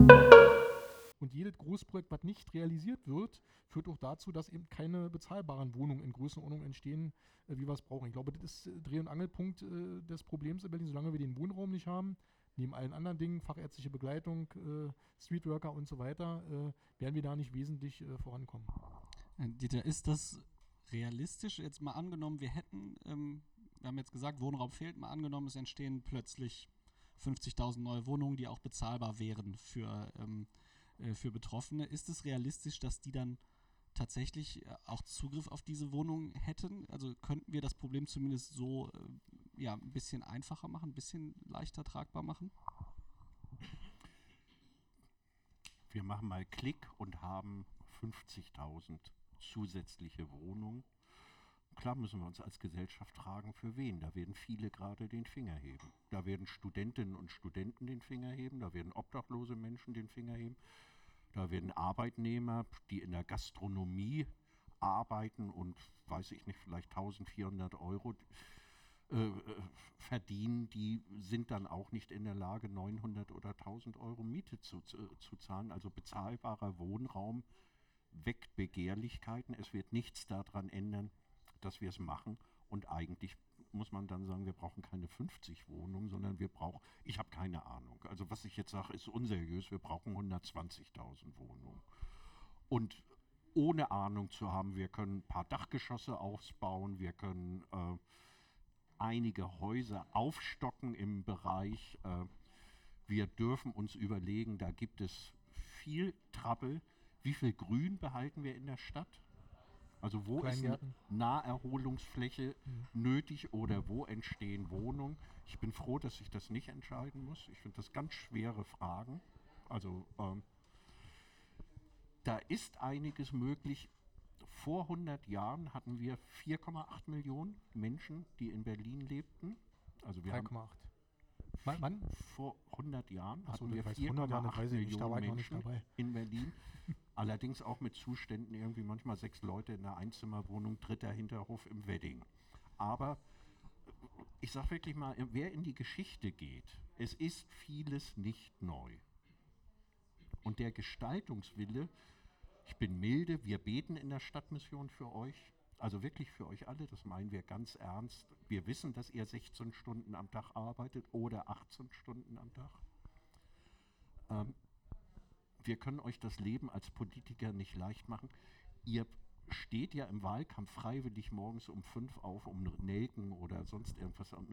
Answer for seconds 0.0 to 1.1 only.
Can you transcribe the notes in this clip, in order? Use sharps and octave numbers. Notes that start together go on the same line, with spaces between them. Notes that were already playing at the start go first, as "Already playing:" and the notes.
Already playing: C#2 C#3 G#3 B3
B4
A#4 C#5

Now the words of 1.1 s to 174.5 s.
Und jedes Großprojekt, was nicht realisiert wird, führt auch dazu, dass eben keine bezahlbaren Wohnungen in Größenordnung entstehen, äh, wie wir es brauchen. Ich glaube, das ist äh, Dreh- und Angelpunkt äh, des Problems in Berlin, solange wir den Wohnraum nicht haben. Neben allen anderen Dingen, fachärztliche Begleitung, äh, Streetworker und so weiter, äh, werden wir da nicht wesentlich äh, vorankommen. Äh, Dieter, ist das realistisch? Jetzt mal angenommen, wir hätten, ähm, wir haben jetzt gesagt, Wohnraum fehlt, mal angenommen, es entstehen plötzlich 50.000 neue Wohnungen, die auch bezahlbar wären für, ähm, äh, für Betroffene. Ist es realistisch, dass die dann tatsächlich äh, auch Zugriff auf diese Wohnungen hätten? Also könnten wir das Problem zumindest so äh, ja, ein bisschen einfacher machen, ein bisschen leichter tragbar machen? Wir machen mal Klick und haben 50.000 zusätzliche Wohnungen. Klar müssen wir uns als Gesellschaft fragen, für wen. Da werden viele gerade den Finger heben. Da werden Studentinnen und Studenten den Finger heben, da werden obdachlose Menschen den Finger heben, da werden Arbeitnehmer, die in der Gastronomie arbeiten und, weiß ich nicht, vielleicht 1400 Euro äh, äh, verdienen, die sind dann auch nicht in der Lage, 900 oder 1000 Euro Miete zu, zu, zu zahlen. Also bezahlbarer Wohnraum weckt Begehrlichkeiten. Es wird nichts daran ändern, dass wir es machen. Und eigentlich muss man dann sagen, wir brauchen keine 50 Wohnungen, sondern wir brauchen, ich habe keine Ahnung. Also was ich jetzt sage, ist unseriös. Wir brauchen 120.000 Wohnungen. Und ohne Ahnung zu haben, wir können ein paar Dachgeschosse ausbauen, wir können äh, einige Häuser aufstocken im Bereich. Äh, wir dürfen uns überlegen, da gibt es viel Trappel. Wie viel Grün behalten wir in der Stadt? Also wo ist eine Naherholungsfläche mhm. nötig oder wo entstehen Wohnungen? Ich bin froh, dass ich das nicht entscheiden muss. Ich finde das ganz schwere Fragen. Also ähm, da ist einiges möglich vor 100 Jahren hatten wir 4,8 Millionen Menschen, die in Berlin lebten. Also 3,8. Mann, Mann? Vor 100 Jahren hatten wir 4,8 Millionen Menschen in Berlin. Allerdings auch mit Zuständen irgendwie manchmal sechs Leute in einer Einzimmerwohnung, dritter Hinterhof im Wedding. Aber ich sage wirklich mal, wer in die Geschichte geht, es ist vieles nicht neu. Und der Gestaltungswille ich bin milde, wir beten in der Stadtmission für euch. Also wirklich für euch alle, das meinen wir ganz ernst. Wir wissen, dass ihr 16 Stunden am Tag arbeitet oder 18 Stunden am Tag. Ähm, wir können euch das Leben als Politiker nicht leicht machen. Ihr steht ja im Wahlkampf freiwillig morgens um fünf auf, um Nelken oder sonst irgendwas an